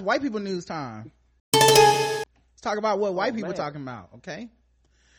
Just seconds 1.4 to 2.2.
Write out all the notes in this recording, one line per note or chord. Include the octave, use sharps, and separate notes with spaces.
A4
A5
A4
G#4